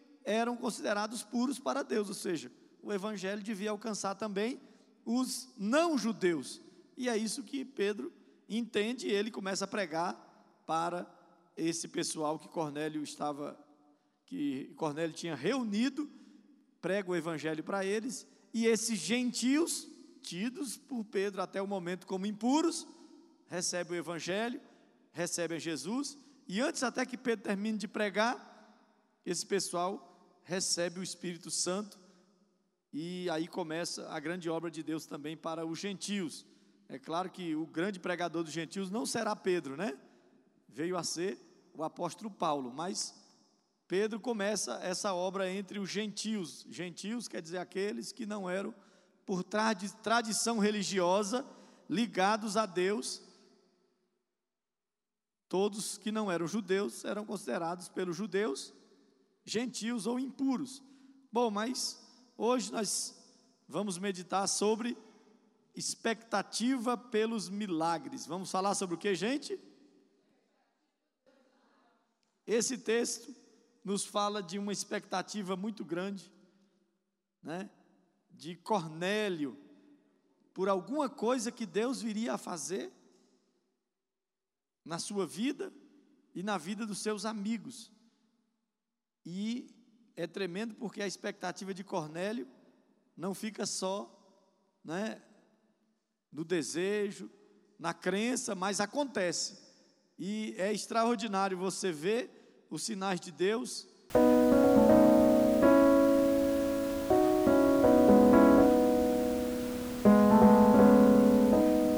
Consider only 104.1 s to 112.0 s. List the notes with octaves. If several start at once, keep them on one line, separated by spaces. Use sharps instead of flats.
B3 D#4
C#4
B3
A3 C#4
B3 D#4
C#4 E4
D#4 F#4
C#4 E4
B3 D#4
G#3 B3
C#4 E4
B3 D#4
G#3 B3
A3
G#3 B3
C#4
G#3 B3
B3 D#4